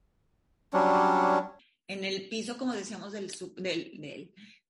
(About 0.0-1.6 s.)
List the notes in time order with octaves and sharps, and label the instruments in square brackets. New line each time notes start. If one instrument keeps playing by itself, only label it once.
[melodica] F#3 G3 C#4 D4